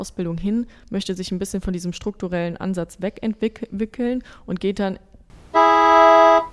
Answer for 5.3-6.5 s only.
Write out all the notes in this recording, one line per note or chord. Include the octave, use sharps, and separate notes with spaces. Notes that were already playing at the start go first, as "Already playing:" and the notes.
E4 G#4 E5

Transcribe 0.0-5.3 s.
Ausbildung hin, möchte sich ein bisschen von diesem strukturellen Ansatz wegentwickeln und geht dann